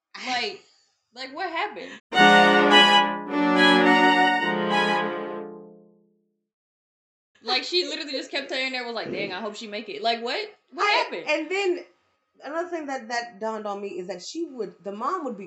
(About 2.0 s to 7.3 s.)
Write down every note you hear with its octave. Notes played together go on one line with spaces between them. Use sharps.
F3 G#3 D4 F#5 A#5
G#5 B5
F#3 A#3 D4
G#5 B5
F#5 A#5
D3 F3 G#3
G#5 B5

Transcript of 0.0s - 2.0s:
Like, like what happened?